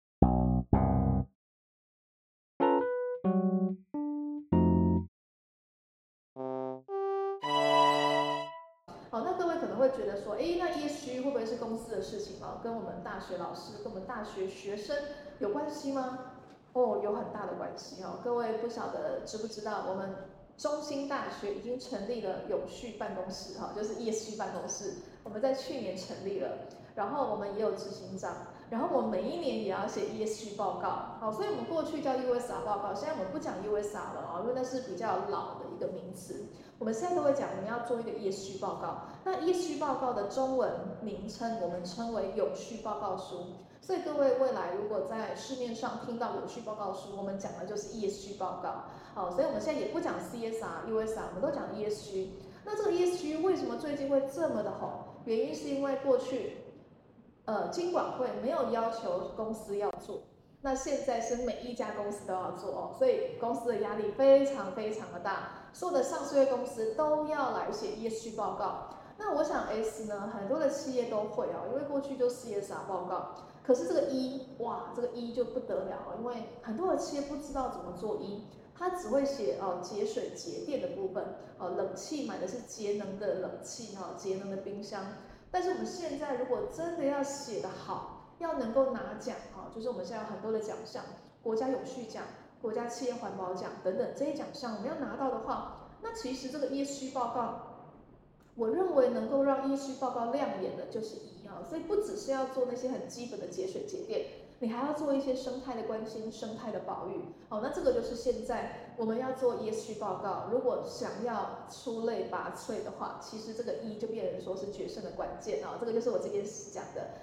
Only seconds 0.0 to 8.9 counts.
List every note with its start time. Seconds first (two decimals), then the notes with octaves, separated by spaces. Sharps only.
0.22 B1
0.73 C2 F#2 B2
2.60 C#4 F4 A4 B4 A5 A#5
2.81 B4
3.24 F#3 G3 F#4
3.94 D4
4.52 F2 F3 A3 D#4 F#4 A#5
6.36 C3
6.89 G4
7.45 D3 E5 B5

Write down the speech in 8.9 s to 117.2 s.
好，那各位可能会觉得说，诶，那 ESG 会不会是公司的事情啊？跟我们大学老师、跟我们大学学生有关系吗？哦，有很大的关系哦。各位不晓得知不知道，我们中兴大学已经成立了永续办公室哈，就是 ESG 办公室，我们在去年成立了。然后我们也有执行长，然后我每一年也要写 ESG 报告，好，所以我们过去叫 USR 报告，现在我们不讲 USR 了啊，因为那是比较老的一个名词。我们现在都会讲，我们要做一个 ESG 报告。那 ESG 报告的中文 名称，我们称为有序报告书。所以各位未来如果在市面上听到有序报告书，我们讲的就是 ESG 报告。好，所以我们现在也不讲 CSR、USR，我们都讲 ESG。那这个 ESG 为什么最近会这么的红？原因是因为过去。呃，金管会没有要求公司要做，那现在是每一家公司都要做哦，所以公司的压力非常非常的大，所有的上市公司都要来写 ESG 报告。那我想 S 呢，很多的企业都会哦，因为过去就 CSR 报告，可是这个 E，哇，这个 E 就不得了了，因为很多的企业不知道怎么做 E，他只会写哦节水节电的部分，哦冷气买的是节能的冷气哈，节能的冰箱。但是我们现在如果真的要写得好，要能够拿奖啊，就是我们现在有很多的奖项，国家永续奖、国家企业环保奖等等这些奖项，我们要拿到的话，那其实这个 ES 报告，我认为能够让 ES 报告亮眼的就是一啊，所以不只是要做那些很基本的节水节电。你还要做一些生态的关心、生态的保育，好，那这个就是现在我们要做 ESG 报告。如果想要出类拔萃的话，其实这个 E 就变成说是决胜的关键啊。这个就是我这边讲的。